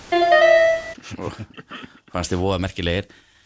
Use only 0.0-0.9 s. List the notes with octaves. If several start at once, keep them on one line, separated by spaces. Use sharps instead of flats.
F4
F5
D#5
E5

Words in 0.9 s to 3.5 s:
og fannst þið voða merkilegir.